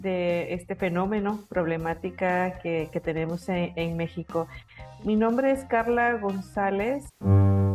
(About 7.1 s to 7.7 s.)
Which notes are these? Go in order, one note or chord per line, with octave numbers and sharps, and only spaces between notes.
G2